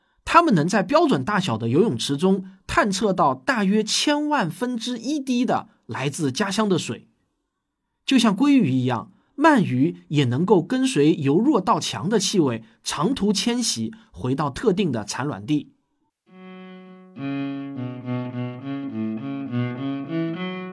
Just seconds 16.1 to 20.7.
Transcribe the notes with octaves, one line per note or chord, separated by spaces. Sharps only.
F#3
C#3
B2
B2
B2
C#3
A2
C#3
B2
C#3
E3
F#3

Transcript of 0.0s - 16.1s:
它们能在标准大小的游泳池中探测到大约千万分之一滴的来自家乡的水，就像鲑鱼一样，鳗鱼也能够跟随由弱到强的气味长途迁徙，回到特定的产卵地。